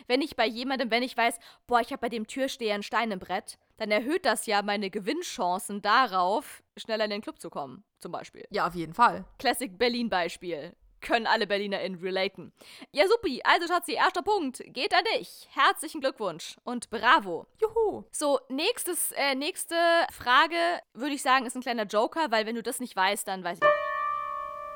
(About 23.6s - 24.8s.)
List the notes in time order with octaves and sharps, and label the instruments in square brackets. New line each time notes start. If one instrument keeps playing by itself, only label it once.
[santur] D5 D#5 C#6